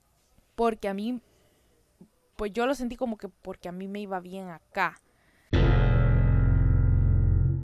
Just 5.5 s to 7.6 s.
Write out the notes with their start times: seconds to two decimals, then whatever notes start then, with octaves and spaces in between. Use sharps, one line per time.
5.53 F1 E2 A2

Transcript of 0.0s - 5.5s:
porque a mí, pues yo lo sentí como que porque a mí me iba bien acá